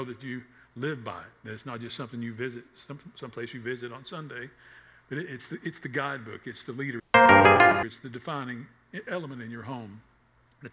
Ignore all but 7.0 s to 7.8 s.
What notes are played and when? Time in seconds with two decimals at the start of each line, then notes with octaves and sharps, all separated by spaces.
7.14 A#3 C5
7.29 G2 A#4
7.45 G3 G#4
7.60 F4